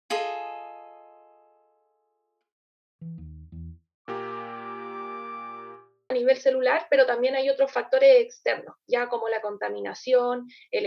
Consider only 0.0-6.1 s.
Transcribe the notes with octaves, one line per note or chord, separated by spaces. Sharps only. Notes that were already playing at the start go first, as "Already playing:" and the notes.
F4 G#4 A4 D#5
E3
D#2
E2
A#2 A#3 G4 D6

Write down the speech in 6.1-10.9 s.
nivel celular, pero también hay otros factores externos, ya como la contaminación, el